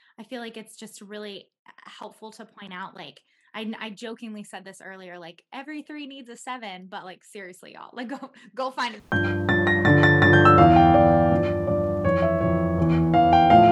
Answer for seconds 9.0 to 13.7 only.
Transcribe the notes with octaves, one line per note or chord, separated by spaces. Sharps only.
G2 F3 G6
G2 F3 A6
A#6
G2 D3 F3 A6
A6
G2 D3 F3 A6
G6
E6
E2 E3 F5
G5
E2 E3 D5
G2 F3
G2 F3 D5
F2 E3 C#5
E5
F2 E3 C#5
E2 E3
E2 E3 F5
G5
A2 F3 F5